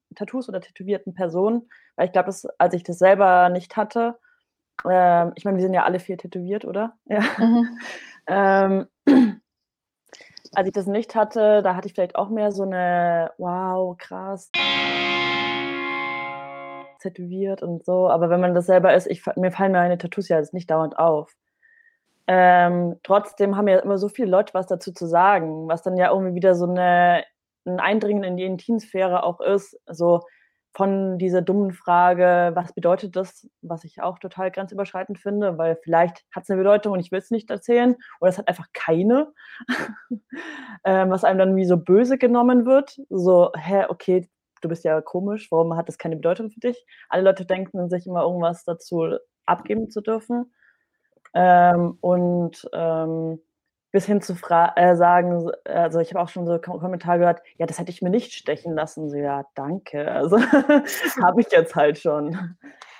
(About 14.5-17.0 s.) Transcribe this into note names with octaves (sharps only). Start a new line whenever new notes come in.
C#4 F4